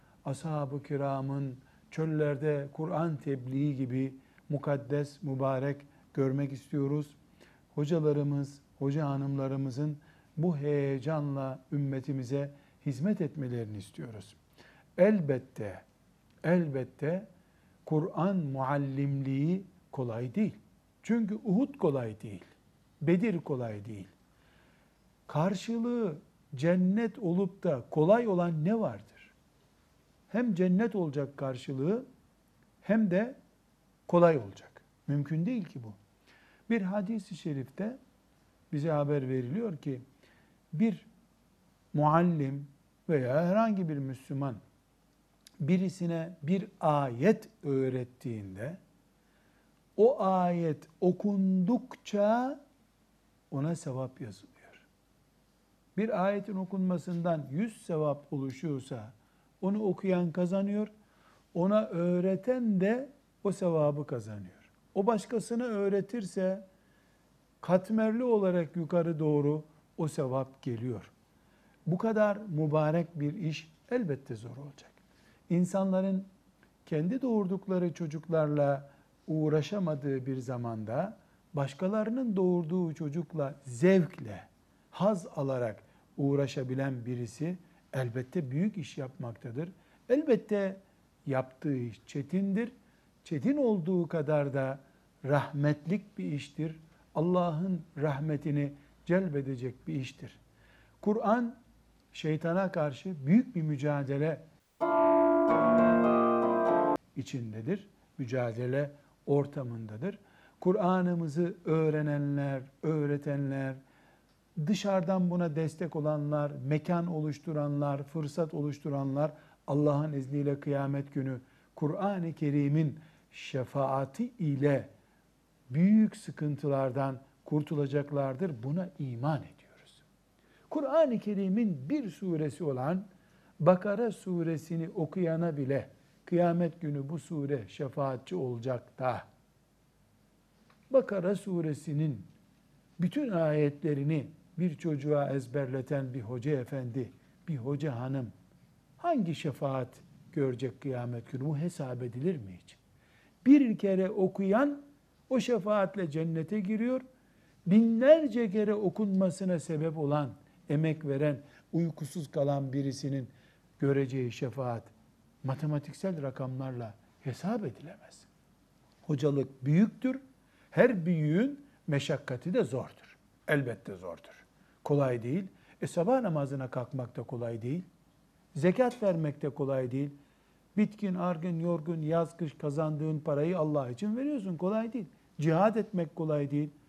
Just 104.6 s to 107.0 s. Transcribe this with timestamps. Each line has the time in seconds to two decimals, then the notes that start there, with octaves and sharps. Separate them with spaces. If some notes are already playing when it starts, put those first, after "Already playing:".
104.80 D4 E4 F4
105.48 A#2 E3 F#3 C#5
105.78 C5 D#5
106.04 G4 G#4 D#5
106.42 G3 C4 E4
106.65 D3 F3 C4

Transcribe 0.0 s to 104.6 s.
ashab-ı kiramın çöllerde Kur'an tebliği gibi mukaddes, mübarek görmek istiyoruz. Hocalarımız, hoca hanımlarımızın bu heyecanla ümmetimize hizmet etmelerini istiyoruz. Elbette, elbette Kur'an muallimliği kolay değil. Çünkü Uhud kolay değil. Bedir kolay değil. Karşılığı cennet olup da kolay olan ne vardır? Hem cennet olacak karşılığı hem de kolay olacak. Mümkün değil ki bu. Bir hadis-i şerifte bize haber veriliyor ki bir muallim veya herhangi bir Müslüman birisine bir ayet öğrettiğinde o ayet okundukça ona sevap yazılıyor. Bir ayetin okunmasından yüz sevap oluşuyorsa onu okuyan kazanıyor, ona öğreten de o sevabı kazanıyor. O başkasına öğretirse katmerli olarak yukarı doğru o sevap geliyor. Bu kadar mübarek bir iş elbette zor olacak. İnsanların kendi doğurdukları çocuklarla uğraşamadığı bir zamanda başkalarının doğurduğu çocukla zevkle, haz alarak uğraşabilen birisi elbette büyük iş yapmaktadır. Elbette yaptığı iş çetindir. Çetin olduğu kadar da rahmetlik bir iştir. Allah'ın rahmetini celbedecek bir iştir. Kur'an şeytana karşı büyük bir mücadele